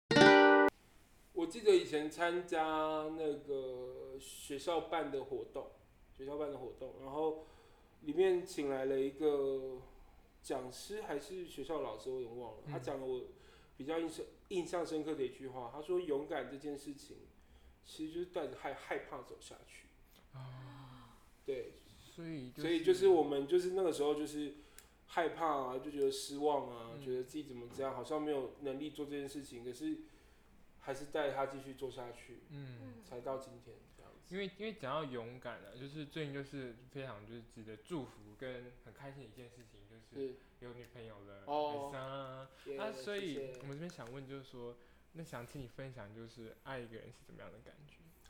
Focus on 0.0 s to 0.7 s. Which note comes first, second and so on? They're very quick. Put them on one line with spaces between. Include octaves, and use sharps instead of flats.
A#4 D4 G4 B4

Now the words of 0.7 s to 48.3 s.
我记得以前参加那个学校办的活动，学校办的活动，然后里面请来了一个讲师还是学校老师，我有点忘了。他嗯讲了我比较印象印象深刻的一句话，他说：“勇敢这件事情，其实就是带着害害怕走下去。”啊对，所以所以就是我们就是那个时候就是害怕啊，就觉得失望啊，嗯觉得自己怎么这样，好像没有能力做这件事情，可是还是带他继续做下去，嗯。嗯才到今天这样子。因为因为讲到勇敢啊，就是最近就是非常就是值得祝福跟很开心的一件事情，就是是有女朋友了，哦很啊。耶啊，所以我们这边想问就是说，那想请你分享就是爱一个人是怎么样的感觉？